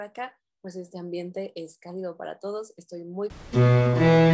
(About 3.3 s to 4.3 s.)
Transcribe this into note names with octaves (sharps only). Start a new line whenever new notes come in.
B2
E3